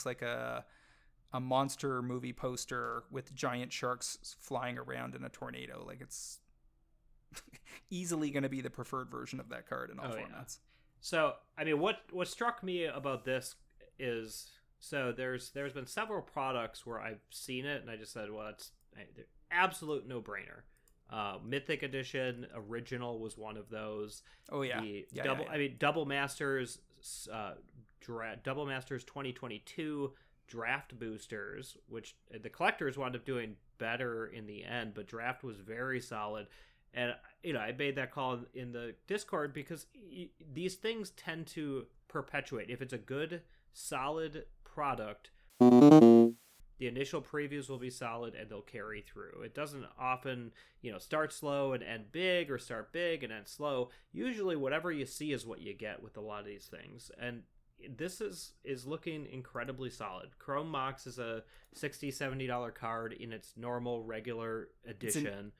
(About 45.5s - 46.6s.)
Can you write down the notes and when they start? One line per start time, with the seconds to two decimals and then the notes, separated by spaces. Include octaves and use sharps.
45.61 B2
45.71 B2
45.81 D3
45.91 D#3
46.01 A#2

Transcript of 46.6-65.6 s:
the initial previews will be solid and they'll carry through. It doesn't often, you know, start slow and end big or start big and end slow. Usually whatever you see is what you get with a lot of these things. And this is is looking incredibly solid. Chrome Mox is a 60 70 dollar card in its normal regular edition.